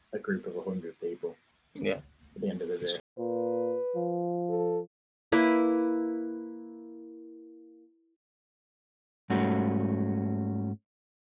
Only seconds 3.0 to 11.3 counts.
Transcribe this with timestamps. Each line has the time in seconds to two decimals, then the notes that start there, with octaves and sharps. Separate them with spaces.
3.19 A#2 B4
3.95 F3
4.49 A4
5.32 A#3 E4 B4
9.30 G#2 G3 A3 C#4 F#4